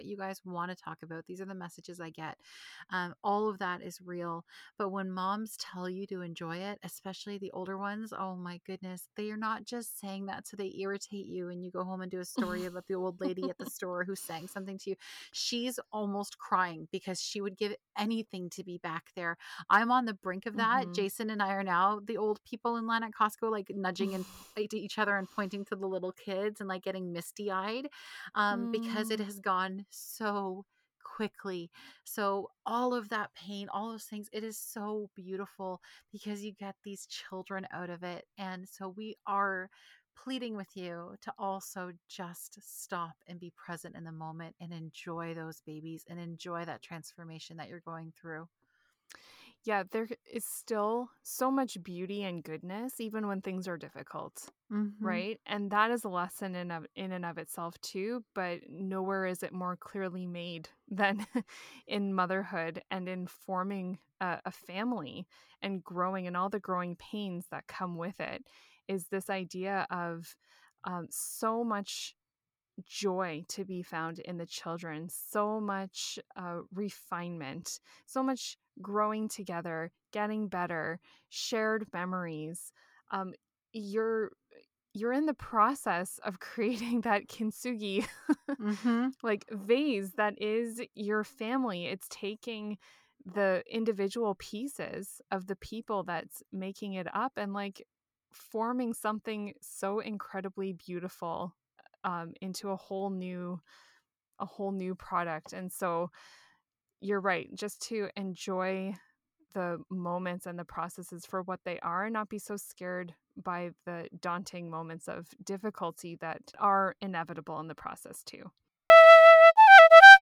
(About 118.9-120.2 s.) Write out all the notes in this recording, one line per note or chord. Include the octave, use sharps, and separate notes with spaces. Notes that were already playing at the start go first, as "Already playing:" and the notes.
Already playing: E5
A5
G5
E5
E5
G5